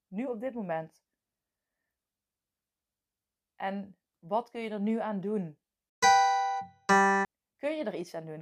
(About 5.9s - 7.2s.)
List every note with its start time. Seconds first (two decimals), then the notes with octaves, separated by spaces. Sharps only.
6.03 B4 G5
6.89 G3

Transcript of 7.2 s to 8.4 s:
Kun je er iets aan doen?